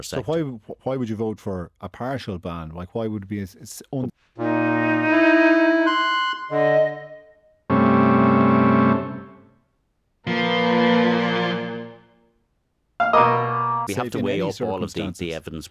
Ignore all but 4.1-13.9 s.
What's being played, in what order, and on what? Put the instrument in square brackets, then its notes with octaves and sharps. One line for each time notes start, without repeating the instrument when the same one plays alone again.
[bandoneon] A#2 [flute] D#4
[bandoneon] E4
C6 F#6
[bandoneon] D3 [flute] D#5
[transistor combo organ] G2 C3 A3 C#4
[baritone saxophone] A#2 [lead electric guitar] F3 [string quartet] A#3 [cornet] B4
[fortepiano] F5
[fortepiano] B2 D#5 [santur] A#3 B5 E6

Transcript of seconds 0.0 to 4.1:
sector. So why why would you vote for a partial ban? Like why would it be unsafe?